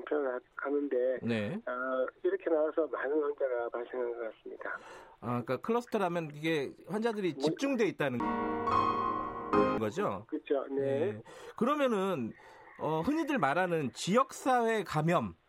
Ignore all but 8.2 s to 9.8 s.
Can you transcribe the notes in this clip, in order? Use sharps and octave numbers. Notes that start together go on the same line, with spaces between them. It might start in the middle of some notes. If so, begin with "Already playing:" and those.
Already playing: G#2 G3 A#3 A#5 C#6
C#6
C6 D#6
D#3 G#3 C4 C6 D#6